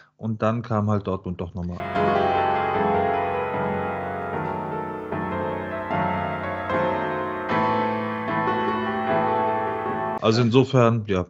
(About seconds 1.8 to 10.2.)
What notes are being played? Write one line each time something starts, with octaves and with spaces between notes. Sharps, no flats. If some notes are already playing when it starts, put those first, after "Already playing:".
Already playing: F#2 C#3 E3 G#3 F4 F#4
F#2 C#3 E3 G#3 F4
F#4
G4
A4
G#4
F#2 C#3 E3 G#3 A4
A#4
B4
B4
F#2 C#3 E3 G#3
F#2 D#3 F#3 A3 A#4
A4
F#2 D#3 F#3 A3 A4
C5
C#5
E5
F#2 D#3 F#3 A3 F5
F5
C#5
F#2 D#3 F#3 A3 C5
A2 E3 A3
A2 E3 A3
F#4
F#4
G4
A2 E3 A3 G#4
A4
A4
G4
A2 E3 A3 F#4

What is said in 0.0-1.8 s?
Und dann kam halt Dortmund doch nochmal.